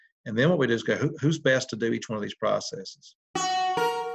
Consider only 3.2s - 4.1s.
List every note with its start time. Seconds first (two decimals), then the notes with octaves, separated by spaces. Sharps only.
3.35 F#4
3.77 A#4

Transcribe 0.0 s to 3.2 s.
And then what we do is go, who, who's best to do each one of these processes?